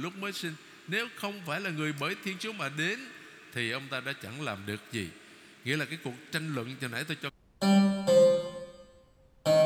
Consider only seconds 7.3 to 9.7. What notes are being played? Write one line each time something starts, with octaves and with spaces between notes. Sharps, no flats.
G3
F3
D#3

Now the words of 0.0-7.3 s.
lúc mới sinh. Nếu không phải là người bởi Thiên Chúa mà đến, Thì ông ta đã chẳng làm được gì. Nghĩa là cái cuộc tranh luận Cho nãy tôi cho